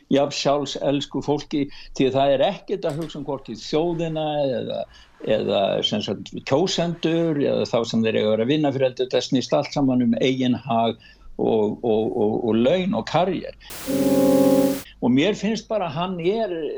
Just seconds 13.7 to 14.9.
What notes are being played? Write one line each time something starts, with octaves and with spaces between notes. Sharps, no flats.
G#2 D3 G3 C4 C#4 C5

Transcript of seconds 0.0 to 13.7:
jafn sjálfs elsku fólki því það er ekkert að hugsa um hvorki þjóðina eða eða sagt, kjósendur eða þá sem þeir eru að vera vinna fyrir þetta snýst allt saman um eigin hag og, og, og, laun og karjér